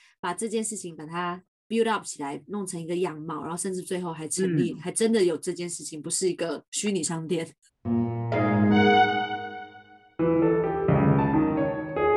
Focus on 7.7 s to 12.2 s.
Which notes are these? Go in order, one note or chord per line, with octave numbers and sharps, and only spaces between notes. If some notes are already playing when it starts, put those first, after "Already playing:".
A#2
G#2 G#3 F5
D#4 A#4 F#5
E3
A4
G4
C#2
A5
D#3
C#5
G#4